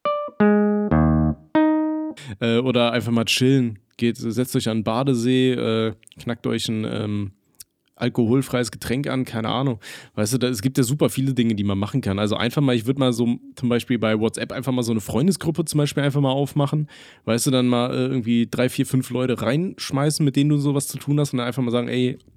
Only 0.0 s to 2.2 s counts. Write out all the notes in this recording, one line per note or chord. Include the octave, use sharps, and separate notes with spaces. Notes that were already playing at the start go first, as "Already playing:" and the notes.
D5
G#3
D#2
D#4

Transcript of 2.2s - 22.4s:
Äh, oder einfach mal chillen. Geht, setzt euch an den Badesee, äh, knackt euch ein ähm, alkoholfreies Getränk an, keine Ahnung. Weißt du, da, es gibt ja super viele Dinge, die man machen kann. Also einfach mal, ich würde mal so zum Beispiel bei WhatsApp einfach mal so eine Freundesgruppe zum Beispiel einfach mal aufmachen. Weißt du, dann mal äh, irgendwie drei, vier, fünf Leute reinschmeißen, mit denen du sowas zu tun hast und dann einfach mal sagen, ey,